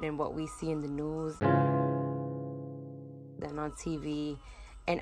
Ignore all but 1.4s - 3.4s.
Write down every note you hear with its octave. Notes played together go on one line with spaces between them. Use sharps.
G#2 C#3 E3 F4